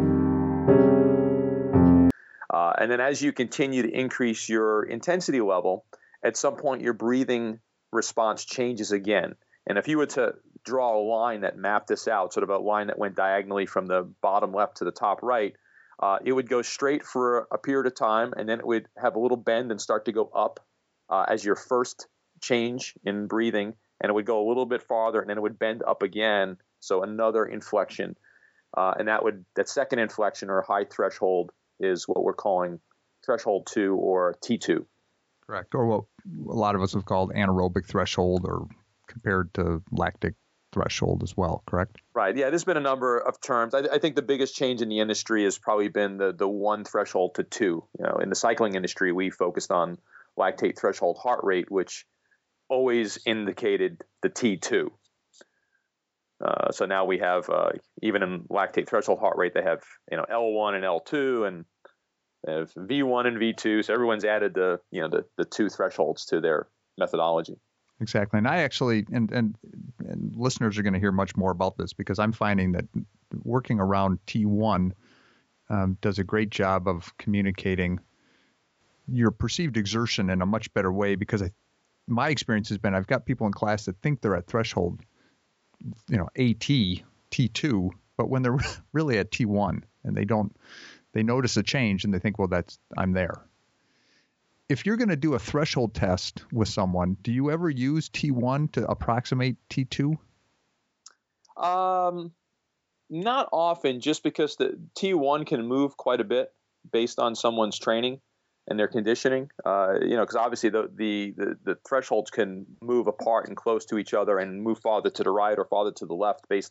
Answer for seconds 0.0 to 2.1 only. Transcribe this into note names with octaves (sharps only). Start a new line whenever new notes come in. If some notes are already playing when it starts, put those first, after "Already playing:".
Already playing: F2 D#3 G3
C3 G3 C#4 G#4
F2 C3 F3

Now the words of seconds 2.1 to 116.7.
Uh, and then as you continue to increase your intensity level, at some point your breathing response changes again. And if you were to draw a line that mapped this out, sort of a line that went diagonally from the bottom left to the top right, uh, it would go straight for a period of time, and then it would have a little bend and start to go up uh, as your first change in breathing and it would go a little bit farther, and then it would bend up again. So another inflection, uh, and that would that second inflection or high threshold is what we're calling threshold two or T two. Correct. Or what a lot of us have called anaerobic threshold or compared to lactic threshold as well, correct? Right. Yeah, there's been a number of terms. I, I, think the biggest change in the industry has probably been the the one threshold to two. You know, in the cycling industry, we focused on lactate threshold heart rate, which always indicated the T2. Uh, so now we have uh, even in lactate threshold heart rate, they have you know L1 and L2, and they have V1 and V2. So everyone's added the you know the, the two thresholds to their methodology. Exactly, and I actually and and, and listeners are going to hear much more about this because I'm finding that working around T1 um, does a great job of communicating your perceived exertion in a much better way because I, my experience has been I've got people in class that think they're at threshold, you know, AT, T2, but when they're really at T1 and they don't, they notice a change and they think, well, that's, I'm there. If you're going to do a threshold test with someone, do you ever use T1 to approximate T2? Um, not often, just because the T1 can move quite a bit based on someone's training and their conditioning. Uh, you know, because obviously the, the, the the thresholds can move apart and close to each other and move farther to the right or farther to the left based